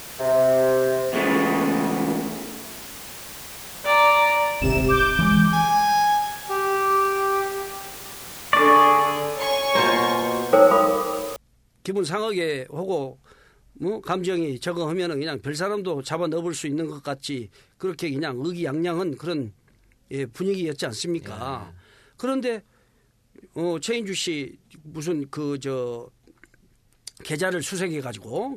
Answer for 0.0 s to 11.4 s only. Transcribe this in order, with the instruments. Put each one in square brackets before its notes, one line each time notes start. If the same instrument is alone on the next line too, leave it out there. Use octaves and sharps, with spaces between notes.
[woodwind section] C3
[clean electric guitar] E2 C#3 G#3 A3
[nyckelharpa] D5 [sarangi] A#5
[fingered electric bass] D#1 G#1 [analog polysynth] C3 E7
[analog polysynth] D6 G6
[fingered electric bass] E3 G#3
[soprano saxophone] G#5
[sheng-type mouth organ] G4
[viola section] D3 [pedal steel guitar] G#4 D5 [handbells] C#6
[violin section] C#5 G#5 C#6
[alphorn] B2 [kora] A#3 F4 [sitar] C5
[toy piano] D#4 A4 A#4 C5 C#5 G5
A#4 F5 B5 D6 D#6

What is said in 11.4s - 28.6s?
기분 상하게 하고 뭐 감정이 적응하면은 그냥 별 사람도 잡아 넣을 수 있는 것 같지 그렇게 그냥 의기양양한 그런 예, 분위기였지 않습니까? 그런데 어 최인주 씨 무슨 그저 계좌를 수색해 가지고